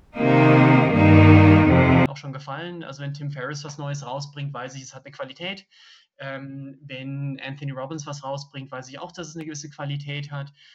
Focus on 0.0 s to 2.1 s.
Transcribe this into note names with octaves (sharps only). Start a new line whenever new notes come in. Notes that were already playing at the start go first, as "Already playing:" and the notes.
C3 D#3 A#3 D#4
G2 D#3 A#3 D#4
F2 C3 F3